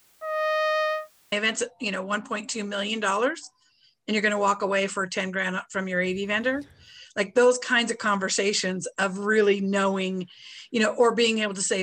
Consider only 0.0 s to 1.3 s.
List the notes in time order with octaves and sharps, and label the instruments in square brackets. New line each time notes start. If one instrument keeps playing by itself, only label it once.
[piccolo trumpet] D#5